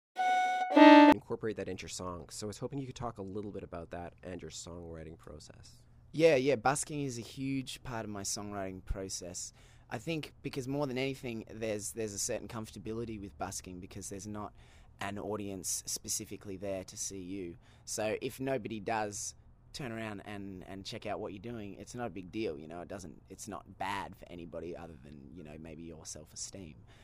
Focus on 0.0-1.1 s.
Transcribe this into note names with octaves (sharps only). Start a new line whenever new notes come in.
F#5
D4 D#4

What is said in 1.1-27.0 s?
incorporate that into your song. So I was hoping you could talk a little bit about that and your songwriting process. Yeah, yeah, busking is a huge part of my songwriting process. I think because more than anything, there's there's a certain comfortability with busking because there's not an audience specifically there to see you. So if nobody does turn around and, and check out what you're doing, it's not a big deal. You know, it doesn't. It's not bad for anybody other than you know maybe your self esteem.